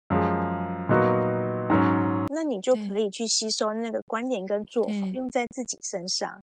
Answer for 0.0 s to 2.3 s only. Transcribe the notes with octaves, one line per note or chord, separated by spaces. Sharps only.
F#2 F3 G#3
A#2 F#3 B3 D#4 F#4
G#2 F#3 C#4